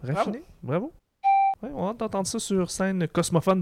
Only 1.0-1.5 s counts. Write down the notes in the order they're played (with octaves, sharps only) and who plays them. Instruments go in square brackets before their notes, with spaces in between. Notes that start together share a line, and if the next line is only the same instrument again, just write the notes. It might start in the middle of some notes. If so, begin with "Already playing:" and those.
[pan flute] G5